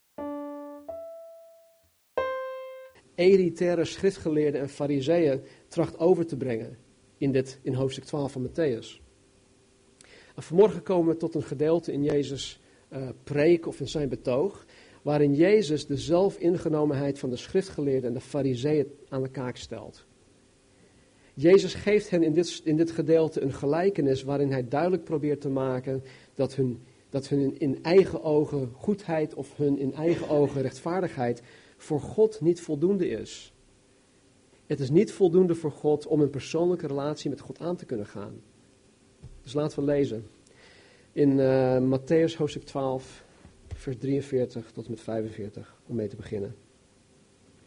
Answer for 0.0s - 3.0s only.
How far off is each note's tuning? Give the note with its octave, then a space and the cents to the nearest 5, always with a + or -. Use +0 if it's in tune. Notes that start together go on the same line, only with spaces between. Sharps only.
D4 -25
E5 +5
C5 -5